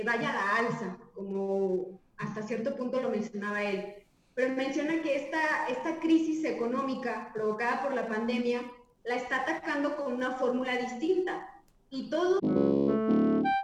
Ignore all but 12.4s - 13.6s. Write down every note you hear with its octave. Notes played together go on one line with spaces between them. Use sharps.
G#1 F#3
C#2
A3
D1
G5